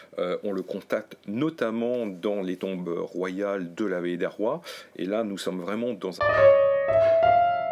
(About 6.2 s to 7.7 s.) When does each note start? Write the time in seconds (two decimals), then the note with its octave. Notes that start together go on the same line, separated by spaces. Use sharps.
6.21 D5
6.29 D#5
6.38 C#5
6.88 E5
7.23 F5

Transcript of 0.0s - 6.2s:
Euh, on le constate notamment dans les tombes royales de la Veille des Rois. Et là, nous sommes vraiment dans